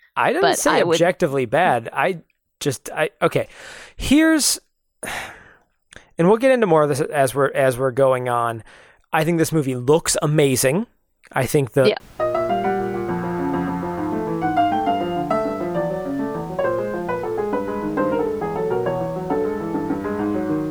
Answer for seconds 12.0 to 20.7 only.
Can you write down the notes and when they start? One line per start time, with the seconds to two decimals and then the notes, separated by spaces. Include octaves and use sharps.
12.19 A#2 D#5
12.34 A#2 E5
12.49 G3 F5
12.64 G3 F#5
12.79 A#2
12.94 A#2
13.08 F2
13.23 F3
13.38 C#3
13.53 F2
13.67 F2
13.82 F3
13.97 G#2
14.12 A3
14.27 E3
14.41 G#2 F#5
14.57 G#2 F5
14.71 A3 G5
14.86 G2 F5
15.00 F3
15.16 D3
15.30 A3 E5
15.45 G2
15.60 F3
15.74 E2 D5
15.90 F#3
16.05 C#3
16.19 A3
16.34 E2
16.49 F#3
16.59 C#5
16.64 A#2 C5
16.78 G#3
16.93 F3
17.07 A#2 B4
17.23 A#2 A4
17.37 G#3 G#4
17.52 G2 B4
17.67 G#3
17.82 D#3
17.97 G2 C5
18.11 G2 A#4
18.19 A4
18.26 G#3
18.41 E2 G#4
18.56 F#3 A4
18.70 B2 A#4
18.86 E2 C#5
19.00 E2
19.16 F#3
19.30 G2 A4
19.45 G#3
19.60 E3
19.74 G2
19.90 G2
20.04 G#3
20.19 G#2
20.34 F#3
20.49 D#3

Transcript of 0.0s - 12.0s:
I didn't But say I would- objectively bad. I just I okay. Here's and we'll get into more of this as we're as we're going on. I think this movie looks amazing. I think the Yeah.